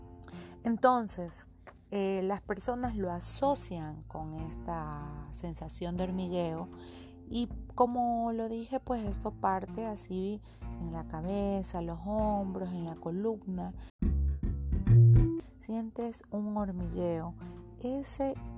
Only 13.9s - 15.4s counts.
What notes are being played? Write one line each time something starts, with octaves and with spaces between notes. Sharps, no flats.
C#2
C#2
G3
A#2
E4